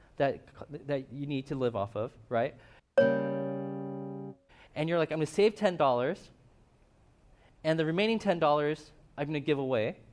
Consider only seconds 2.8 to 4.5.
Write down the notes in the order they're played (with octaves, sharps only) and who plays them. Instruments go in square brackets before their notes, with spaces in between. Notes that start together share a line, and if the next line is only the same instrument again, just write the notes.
[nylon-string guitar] C#3 G3 A#3 [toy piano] C#5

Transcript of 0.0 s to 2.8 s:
that, that you need to live off of, right?